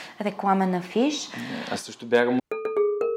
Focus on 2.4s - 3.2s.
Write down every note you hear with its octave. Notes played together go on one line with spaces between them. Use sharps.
A4
A4
G#4
A#4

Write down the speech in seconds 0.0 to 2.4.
рекламен афиш. Аз също бягам